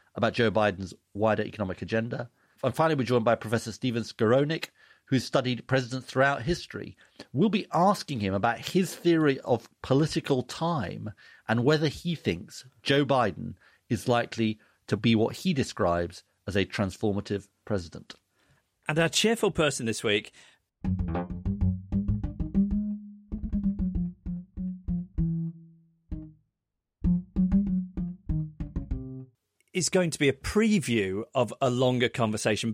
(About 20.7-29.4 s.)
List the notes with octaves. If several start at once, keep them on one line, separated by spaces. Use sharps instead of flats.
F#2
F2
E2
F2
F2
G2
F#2
G2
G#2
D3
D#3
G3
G#3
A3
A3
G#3
G3
F#3
F3
F3
F#3
F3
E3
D#3
F3
F#3
G3
F#3
F3
D#3
D3
C#3
C3